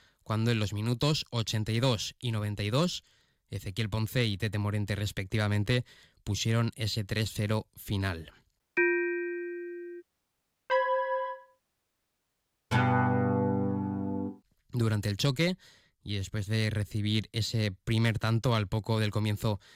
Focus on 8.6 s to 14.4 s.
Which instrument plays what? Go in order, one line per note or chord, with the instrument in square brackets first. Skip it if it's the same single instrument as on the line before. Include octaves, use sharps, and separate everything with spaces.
[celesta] F4 G6 A#6 D7 D#7
[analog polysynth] C5 B5 G#6
[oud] G2 B2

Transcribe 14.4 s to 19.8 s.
Durante el choque, y después de recibir ese primer tanto al poco del comienzo